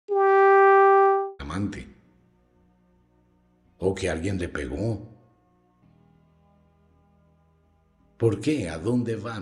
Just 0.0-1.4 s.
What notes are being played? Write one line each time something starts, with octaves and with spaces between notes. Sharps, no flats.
G4